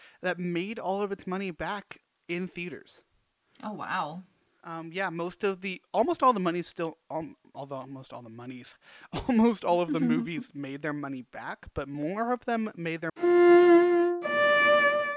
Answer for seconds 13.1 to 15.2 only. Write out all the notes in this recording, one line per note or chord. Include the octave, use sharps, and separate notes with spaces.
F4
D5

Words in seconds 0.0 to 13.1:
that made all of its money back in theaters. Oh wow. Um, yeah, most of the, almost all the money's still, um, although almost all the monies, almost all of the movies made their money back, but more of them made their